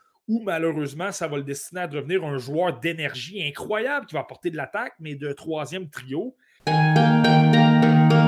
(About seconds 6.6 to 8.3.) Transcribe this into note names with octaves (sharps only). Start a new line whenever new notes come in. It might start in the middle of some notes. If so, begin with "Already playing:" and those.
D#3 G#5
A#3 G5
D#3 G5
A#3 A#5
D#3
A#3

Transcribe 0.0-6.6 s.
ou malheureusement, ça va le destiner à devenir un joueur d'énergie incroyable qui va apporter de l'attaque, mais de troisième trio?